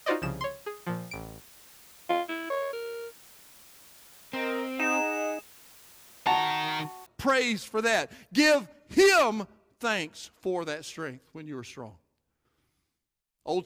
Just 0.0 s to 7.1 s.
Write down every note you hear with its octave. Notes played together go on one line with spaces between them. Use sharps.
D#4 F4 F#4 C5 D5 D#5
C2 C#3 F3 E7
C#5 C6
G#4
A#2 F3
A1 D7
F4
E4
C#5
A#4
C4 A#4 D#5
D#4 G#4 D#5 F#5 E7
D#3 F#4 A5 A#5